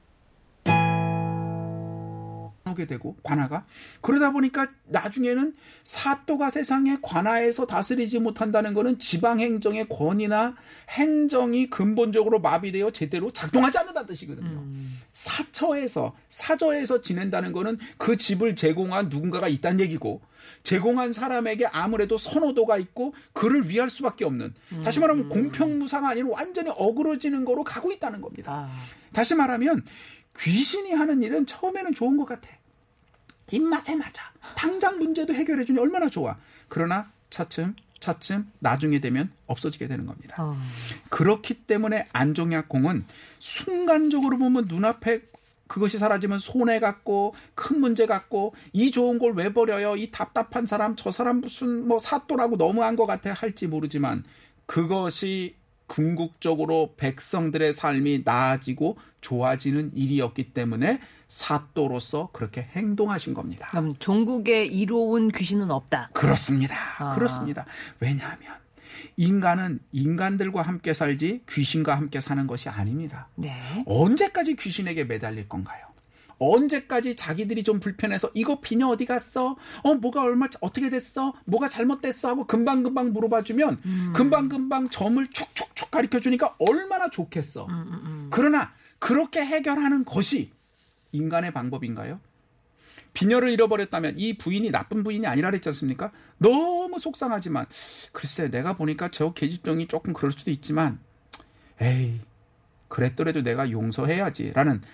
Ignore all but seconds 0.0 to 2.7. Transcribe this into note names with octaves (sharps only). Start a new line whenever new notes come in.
A2 E3 G#5